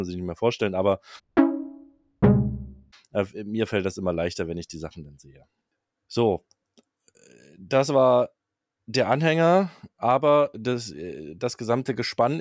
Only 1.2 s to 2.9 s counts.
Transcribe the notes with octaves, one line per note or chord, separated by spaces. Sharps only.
C#4 D#4 E4
C#2 G#2 B2 G3 G#3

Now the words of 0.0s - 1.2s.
sie nicht mehr vorstellen, aber